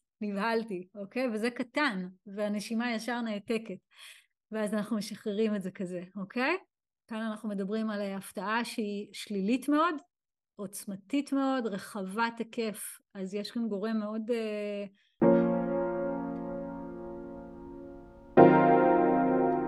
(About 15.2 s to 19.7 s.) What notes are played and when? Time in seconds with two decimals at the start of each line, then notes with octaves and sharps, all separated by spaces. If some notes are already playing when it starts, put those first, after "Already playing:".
15.22 F3 A#3 C#4
18.37 D#3 F#3 C4 F4 A#4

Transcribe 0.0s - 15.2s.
נבהלתי, אוקיי? וזה קטן, והנשימה ישר נעתקת, ואז אנחנו משחררים את זה כזה, אוקיי? כאן אנחנו מדברים על הפתעה שהיא שלילית מאוד, עוצמתית מאוד, רחבת היקף, אז יש כאן גורם מאוד... Uh,